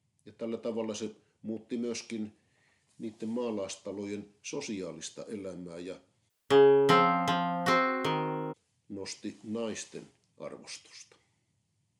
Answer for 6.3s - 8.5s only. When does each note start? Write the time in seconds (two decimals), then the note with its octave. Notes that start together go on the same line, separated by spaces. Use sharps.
6.50 C#3
6.89 F3 C4
7.28 F3
7.66 C4 F#4
8.04 D#3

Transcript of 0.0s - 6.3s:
Ja tällä tavalla se muutti myöskin niiden maalaistalojen sosiaalista elämää ja